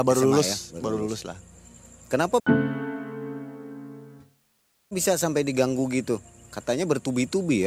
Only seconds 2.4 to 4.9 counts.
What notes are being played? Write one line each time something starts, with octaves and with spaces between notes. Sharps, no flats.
C#3 A3 C4 F#6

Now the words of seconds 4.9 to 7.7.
bisa sampai diganggu gitu? Katanya bertubi-tubi